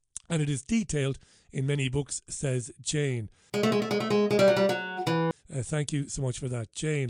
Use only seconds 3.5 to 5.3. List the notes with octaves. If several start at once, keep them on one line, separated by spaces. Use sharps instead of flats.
G#3
A3
G#3
A3
G#3
A3
G#3
G#3
G3
F#3
G3
F#3
E3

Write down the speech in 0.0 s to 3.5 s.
and it is detailed in many books, says Jane.